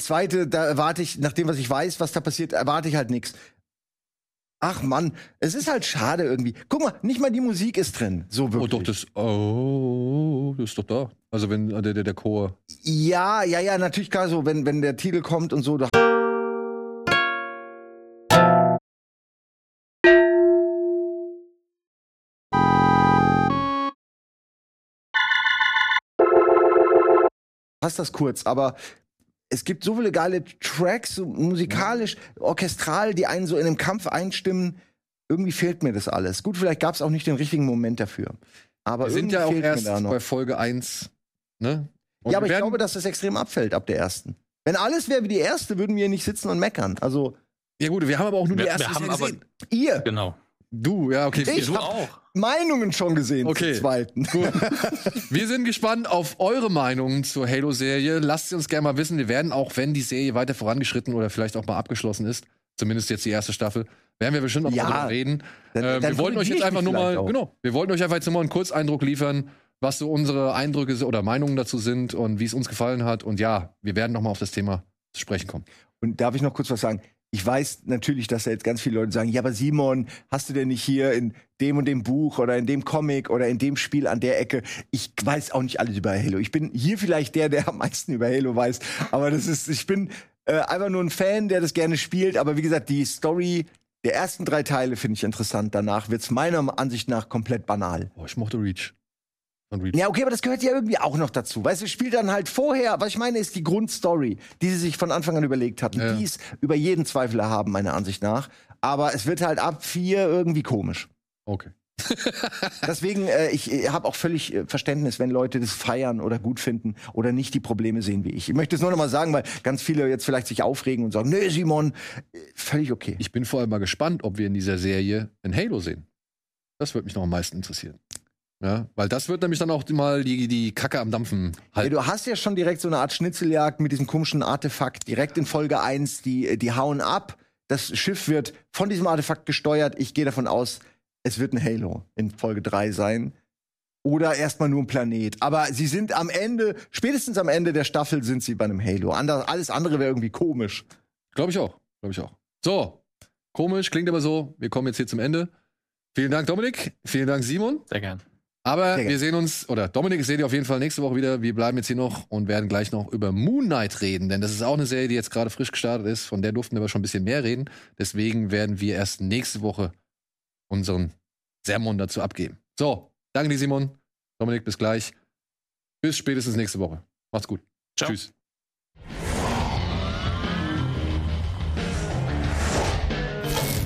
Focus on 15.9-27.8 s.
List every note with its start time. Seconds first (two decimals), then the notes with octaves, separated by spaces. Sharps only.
15.93 A#3 G4
17.07 F4 C#5
18.30 B2 F3 E4 A5
20.04 F4 E5
22.53 F1 G#4 G5 B5
23.50 C#4 C#6
25.14 A5 B5 C6 F#6 A6
26.19 F4 F#4 G#4 A4 C5 E5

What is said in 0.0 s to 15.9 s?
zweite, da erwarte ich, nach dem was ich weiß, was da passiert, erwarte ich halt nichts. Ach Mann, es ist halt schade irgendwie. Guck mal, nicht mal die Musik ist drin, so wirklich. Oh, doch, das, oh, das ist doch da. Also, wenn äh, der, der, der Chor. Ja, ja, ja, natürlich klar so, wenn, wenn der Titel kommt und so, du